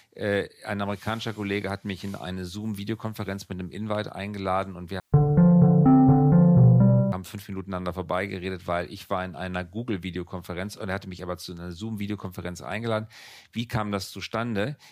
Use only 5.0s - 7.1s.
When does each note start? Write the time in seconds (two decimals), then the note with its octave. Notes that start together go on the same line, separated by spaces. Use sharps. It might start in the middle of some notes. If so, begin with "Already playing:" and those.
5.14 D3
5.37 F3
5.62 D3
5.86 C4
6.09 D3
6.32 F3
6.57 B2
6.80 G3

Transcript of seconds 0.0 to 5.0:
Äh, ein amerikanischer Kollege hat mich in eine Zoom-Videokonferenz mit einem Invite eingeladen und wir